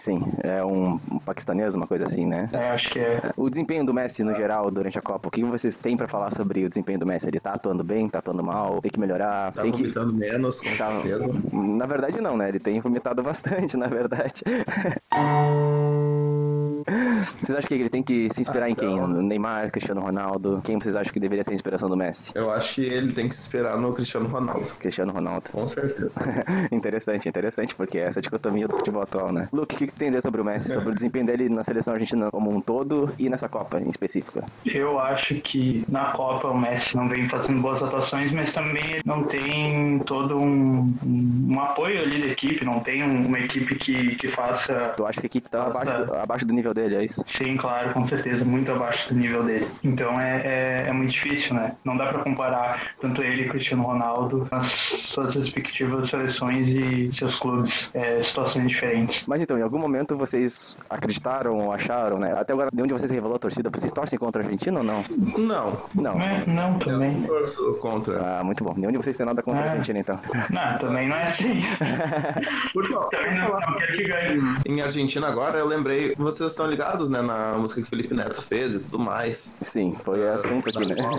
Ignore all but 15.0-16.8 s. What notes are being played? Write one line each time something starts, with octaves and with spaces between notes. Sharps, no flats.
D3 F#5 A#5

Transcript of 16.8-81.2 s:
vocês acham que ele tem que se inspirar Ah, em quem? não. Neymar, Cristiano Ronaldo? Quem vocês acham que deveria ser a inspiração do Messi? Eu acho que ele tem que se esperar no Cristiano Ronaldo. Cristiano Ronaldo. Com certeza. interessante, interessante, porque essa é a dicotomia do futebol atual, né? Luke, o que, que tem a dizer sobre o Messi? Sobre o desempenho dele na seleção argentina como um todo e nessa Copa em específico? Eu acho que na Copa o Messi não vem fazendo boas atuações, mas também não tem todo um, um, apoio ali da equipe, não tem um- uma equipe que, que faça. Tu acha que a equipe tá abaixo do, abaixo do nível dele, é isso? Sim, claro, com certeza, muito abaixo do nível dele. Então é, é, é muito difícil, né? Não dá para comparar tanto ele e Cristiano Ronaldo nas suas respectivas seleções e seus clubes, é, situações diferentes. Mas então, em algum momento vocês acreditaram ou acharam, né? Até agora, de onde vocês revelou a torcida, vocês torcem contra a Argentina ou não? Não. Não. É, não, também. Eu torço contra. Ah, muito bom. Nenhum de vocês tem nada contra a É. Argentina, então. Não, também não é assim. Por favor, também não, não quero que ganhe. em Argentina agora, eu lembrei, vocês estão ligados, né, na música que o Felipe Neto fez e tudo mais. Sim, foi assunto aqui, né?